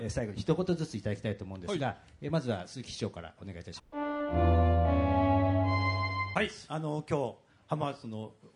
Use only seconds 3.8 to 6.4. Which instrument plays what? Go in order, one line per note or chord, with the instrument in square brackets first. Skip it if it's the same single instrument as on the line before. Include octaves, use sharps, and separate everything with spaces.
[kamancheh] D4
[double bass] E2 [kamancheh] F4 D5
[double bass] G2 [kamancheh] C#4 E5
[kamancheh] C6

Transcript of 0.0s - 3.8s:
えー最後に一言ずついただきたいと思うんですが、えーまずは鈴木市長からお願いいたします。